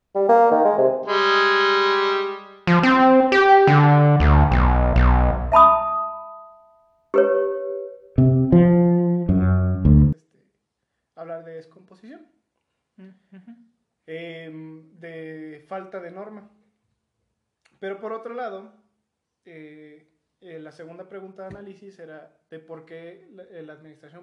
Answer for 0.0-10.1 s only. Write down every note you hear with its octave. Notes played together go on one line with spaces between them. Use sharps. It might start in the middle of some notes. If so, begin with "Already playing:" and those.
G3
A#3
D#3
G#3
C3
G3 G#3
F3
C4
G4
D3
D2
B1
B1
E5 A5 B5 D#6
G4 B4 C#5
C3
F3
F#2
D2